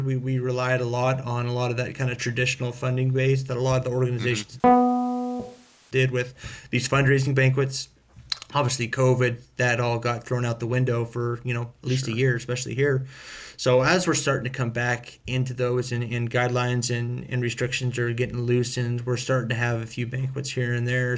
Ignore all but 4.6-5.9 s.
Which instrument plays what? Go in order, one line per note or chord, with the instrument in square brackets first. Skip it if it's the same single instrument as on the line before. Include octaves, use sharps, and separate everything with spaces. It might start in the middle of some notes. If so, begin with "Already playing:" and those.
[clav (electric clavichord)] B3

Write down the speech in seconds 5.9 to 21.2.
did with these fundraising banquets obviously COVID, that all got thrown out the window for you know at least sure. a year, especially here. So as we're starting to come back into those and, and guidelines and, and restrictions are getting loosened, we're starting to have a few banquets here and there.